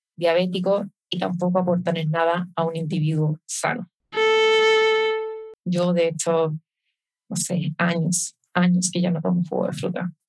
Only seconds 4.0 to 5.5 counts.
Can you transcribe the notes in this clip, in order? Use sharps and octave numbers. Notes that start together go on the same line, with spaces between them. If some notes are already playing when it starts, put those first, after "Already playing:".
A4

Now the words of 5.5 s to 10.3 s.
Yo, de hecho, no sé, años, años que ya no tomo jugo de fruta.